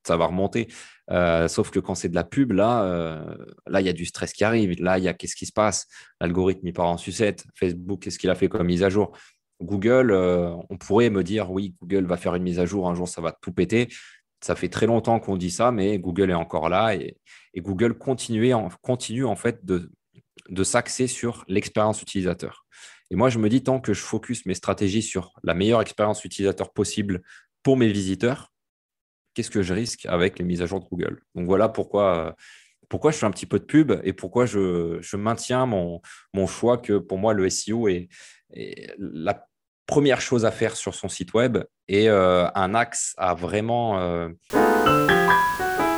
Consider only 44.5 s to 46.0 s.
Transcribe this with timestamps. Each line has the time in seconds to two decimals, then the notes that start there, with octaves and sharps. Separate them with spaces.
44.53 G#3 A3 B3 D#4 F4 F#4
44.86 D3 C5 E6 F#7
45.08 F3 G4 G#6 G7
45.28 B5 D6 G6 G#6
45.59 F#4
45.77 E4 G#4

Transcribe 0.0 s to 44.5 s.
Ça va remonter. Euh, sauf que quand c'est de la pub, là, euh, là, il y a du stress qui arrive. Là, il y a qu'est-ce qui se passe? L'algorithme, il part en sucette. Facebook, qu'est-ce qu'il a fait comme mise à jour? Google, euh, on pourrait me dire, oui, Google va faire une mise à jour, un jour, ça va tout péter. Ça fait très longtemps qu'on dit ça, mais Google est encore là et, Google continue en, continue en fait de, de s'axer sur l'expérience utilisateur. Et moi, je me dis, tant que je focus mes stratégies sur la meilleure expérience utilisateur possible pour mes visiteurs, qu'est-ce que je risque avec les mises à jour de Google Donc voilà pourquoi, pourquoi je fais un petit peu de pub et pourquoi je, maintiens mon, mon, choix que pour moi, le SEO est, la première chose à faire sur son site web et euh, un axe à vraiment euh,